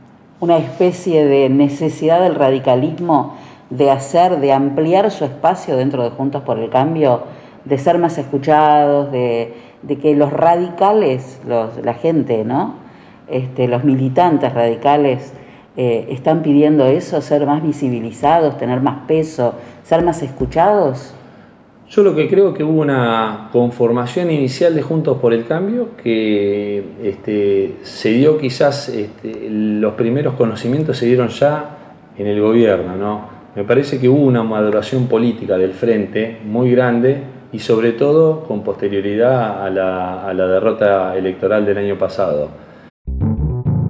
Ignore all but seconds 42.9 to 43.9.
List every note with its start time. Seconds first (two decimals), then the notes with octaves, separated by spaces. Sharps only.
43.07 C2
43.21 G2 D3 G#3 A3
43.37 C#2 D3 D#3
43.50 B2
43.65 F#2 A#2 D3 F3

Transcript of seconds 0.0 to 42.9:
una especie de necesidad del radicalismo de hacer, de ampliar su espacio dentro de Juntos por el Cambio, de ser más escuchados, de, de que los radicales, los, la gente, ¿no? Este, los militantes radicales eh, están pidiendo eso, ser más visibilizados, tener más peso, ser más escuchados? Yo lo que creo que hubo una conformación inicial de Juntos por el Cambio que este, se dio quizás, este, los primeros conocimientos se dieron ya en el gobierno, ¿no? Me parece que hubo una maduración política del frente muy grande y sobre todo con posterioridad a la, a la derrota electoral del año pasado.